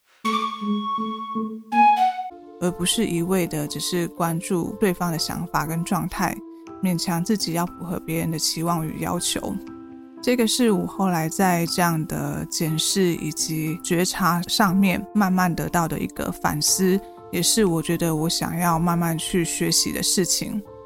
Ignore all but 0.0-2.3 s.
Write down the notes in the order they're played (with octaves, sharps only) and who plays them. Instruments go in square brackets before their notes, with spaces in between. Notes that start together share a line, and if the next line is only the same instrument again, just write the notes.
[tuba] A3 [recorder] C#6
[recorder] D6
C#6
[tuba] G#3
A3
A3
[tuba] A#3 [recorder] G#5
[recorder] F#5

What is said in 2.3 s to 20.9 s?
而不是一味的只是关注对方的想法跟状态，勉强自己要符合别人的期望与要求。这个是我后来在这样的检视以及觉察上面慢慢得到的一个反思，也是我觉得我想要慢慢去学习的事情。